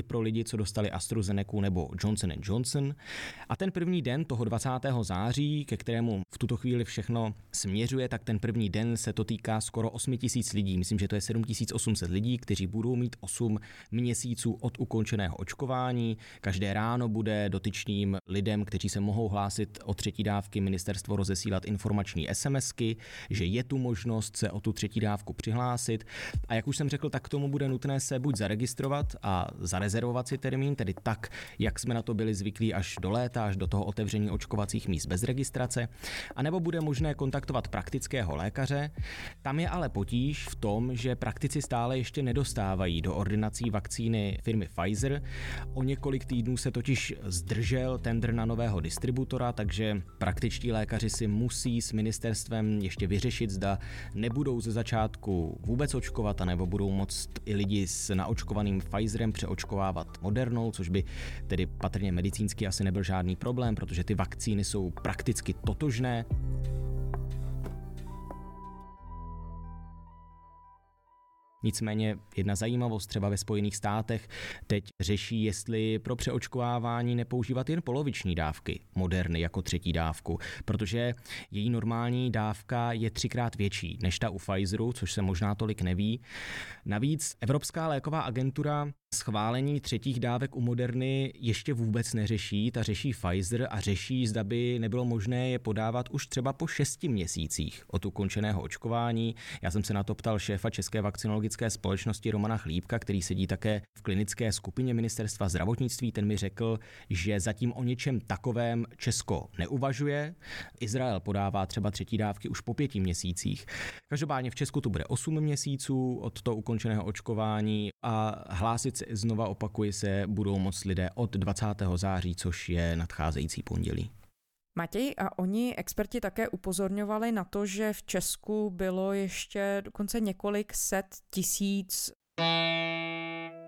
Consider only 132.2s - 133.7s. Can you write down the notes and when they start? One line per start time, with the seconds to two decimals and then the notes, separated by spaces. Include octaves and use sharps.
132.38 E3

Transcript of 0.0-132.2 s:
pro lidi, co dostali AstraZeneca nebo Johnson Johnson. A ten první den toho 20. září, ke kterému v tuto chvíli všechno směřuje, tak ten první den se to týká skoro 8 tisíc lidí. Myslím, že to je 7800 lidí, kteří budou mít 8 měsíců od ukončeného očkování. Každé ráno bude dotyčným lidem, kteří se mohou hlásit o třetí dávky, ministerstvo rozesílat informační SMSky, že je tu možnost se o tu třetí dávku přihlásit přihlásit. A jak už jsem řekl, tak k tomu bude nutné se buď zaregistrovat a zarezervovat si termín, tedy tak, jak jsme na to byli zvyklí až do léta, až do toho otevření očkovacích míst bez registrace, anebo bude možné kontaktovat praktického lékaře. Tam je ale potíž v tom, že praktici stále ještě nedostávají do ordinací vakcíny firmy Pfizer. O několik týdnů se totiž zdržel tender na nového distributora, takže praktičtí lékaři si musí s ministerstvem ještě vyřešit, zda nebudou ze začátku vůbec očkovat, anebo budou moct i lidi s naočkovaným Pfizerem přeočkovávat Modernou, což by tedy patrně medicínsky asi nebyl žádný problém, protože ty vakcíny jsou prakticky totožné. Nicméně jedna zajímavost třeba ve Spojených státech teď řeší, jestli pro přeočkovávání nepoužívat jen poloviční dávky Moderny jako třetí dávku, protože její normální dávka je třikrát větší než ta u Pfizeru, což se možná tolik neví. Navíc Evropská léková agentura Schválení třetích dávek u Moderny ještě vůbec neřeší, ta řeší Pfizer a řeší, zda by nebylo možné je podávat už třeba po šesti měsících od ukončeného očkování. Já jsem se na to ptal šéfa České vakcinologické společnosti Romana Chlípka, který sedí také v klinické skupině ministerstva zdravotnictví. Ten mi řekl, že zatím o něčem takovém Česko neuvažuje. Izrael podává třeba třetí dávky už po pěti měsících. Každopádně v Česku to bude 8 měsíců od toho ukončeného očkování a hlásit znova opakuji se, budou moc lidé od 20. září, což je nadcházející pondělí. Matěj, a oni experti také upozorňovali na to, že v Česku bylo ještě dokonce několik set tisíc